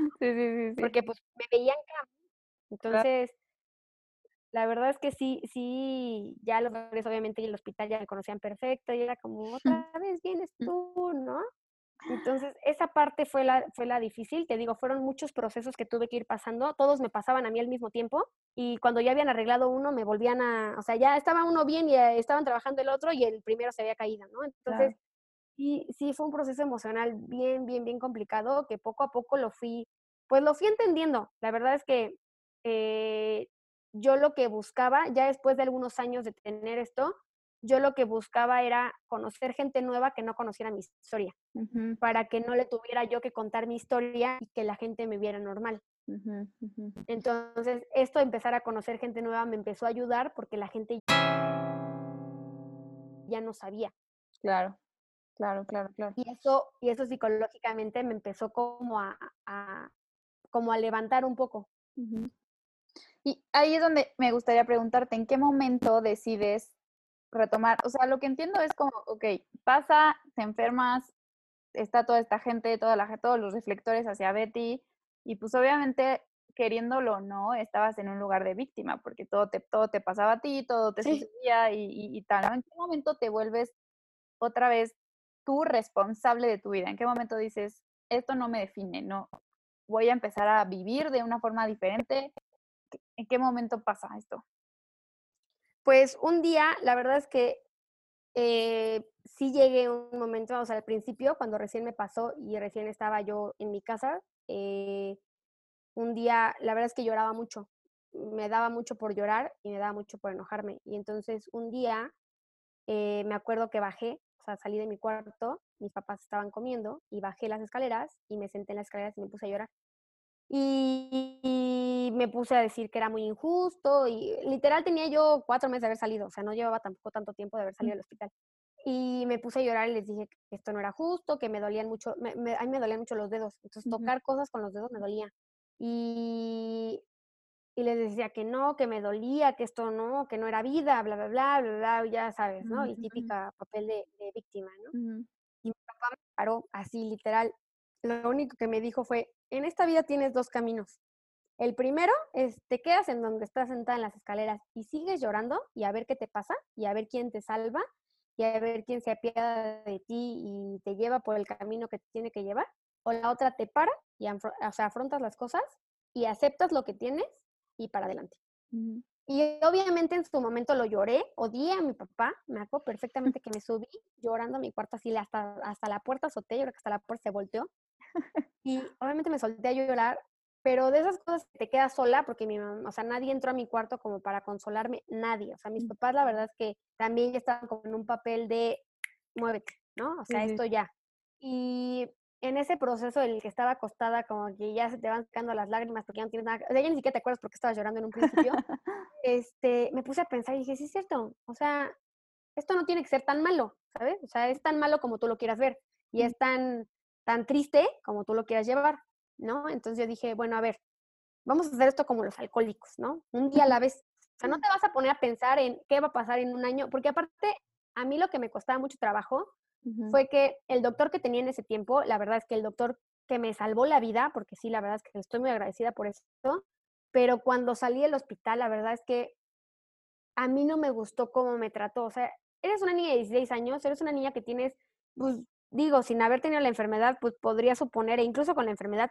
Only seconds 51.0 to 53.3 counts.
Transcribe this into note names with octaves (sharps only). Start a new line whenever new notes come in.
C3 E3 C#4 E5